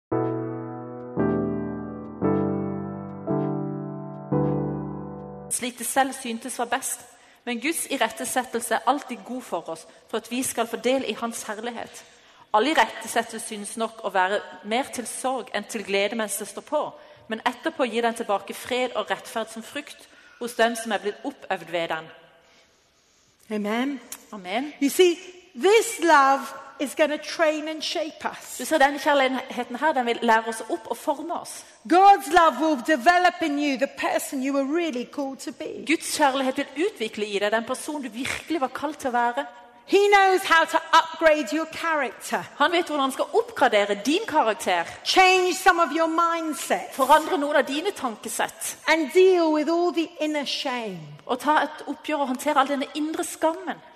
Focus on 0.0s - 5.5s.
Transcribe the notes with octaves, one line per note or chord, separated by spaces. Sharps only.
B2 B3 E4 A4
E2 B2 A3 D4 G4
G2 D3 G3 E4 A4
D3 G3 E4 A4 E5
D2 D3 G3 E4 B4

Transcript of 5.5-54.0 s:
slik det selv syntes var best. Men Guds irettesettelse er alltid god for oss, for at vi skal få del i Hans herlighet. All irettesettelse synes nok å være mer til sorg enn til glede mens det står på, men etterpå gir den tilbake fred og rettferd som frukt hos dem som er blitt oppøvd ved den. Amen. Amen. You see, this love is going to train and shape us. Du ser Denne kjærligheten her, den vil lære oss opp og forme oss. God's love will develop in you the person you were really called to be. Guds kjærlighet vil utvikle i deg den personen du virkelig var kalt til å være. He knows how to upgrade your character, Han vet hvordan han skal oppgradere din karakter, change some of your mindset, forandre noen av dine tankesett, and deal with all the inner shame. og ta et oppgjør og håndtere all denne indre skammen.